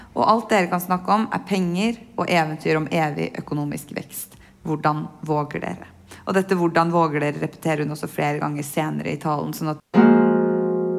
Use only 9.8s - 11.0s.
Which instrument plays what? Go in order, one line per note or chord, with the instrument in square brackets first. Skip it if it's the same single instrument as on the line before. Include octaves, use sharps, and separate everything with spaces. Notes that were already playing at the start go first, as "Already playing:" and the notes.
[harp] F3 G#3 A#3 F4 F#4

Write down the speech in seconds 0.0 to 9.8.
og alt dere kan snakke om, er penger og eventyr om evig økonomisk vekst. Hvordan våger dere? Og dette 'hvordan våger dere' repeterer hun også flere ganger senere i talen, sånn at